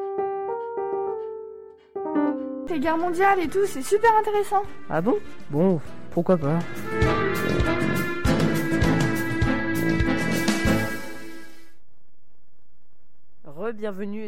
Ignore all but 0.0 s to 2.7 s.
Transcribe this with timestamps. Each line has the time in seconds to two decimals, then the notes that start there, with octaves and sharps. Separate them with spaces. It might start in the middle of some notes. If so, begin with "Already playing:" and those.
Already playing: G4
0.18 G4
0.48 A#4
0.77 G4
0.92 G4
1.07 A4
1.95 G4
2.05 D#4
2.15 D4
2.25 C4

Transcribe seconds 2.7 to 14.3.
les guerres mondiales et tout, c'est super intéressant. Ah bon? Bon, pourquoi pas. Re-bienvenue